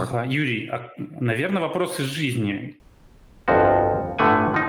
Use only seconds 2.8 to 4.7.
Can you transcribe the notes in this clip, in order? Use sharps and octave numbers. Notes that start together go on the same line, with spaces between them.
G1 C2 F2 F3 F#4
G1 A2 D3 A3 F#5 G#5
F3 D#4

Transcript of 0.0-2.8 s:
Ага, Юрий, а, наверное, вопрос из жизни.